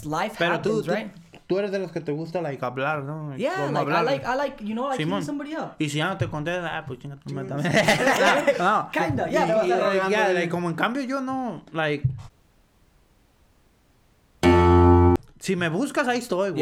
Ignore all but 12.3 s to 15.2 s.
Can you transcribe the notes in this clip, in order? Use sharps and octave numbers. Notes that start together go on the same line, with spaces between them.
F2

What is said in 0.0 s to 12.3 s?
life Pero happens, tú, right? tú eres de los que te gusta, like, hablar, ¿no? Yeah, como like I hablar. like I like you know like Simón. somebody up. Y si ya no te contestas, ah, pues chinga tu madre también. no. Kinda, yeah, Y- y- yeah, like, como en cambio yo no, like,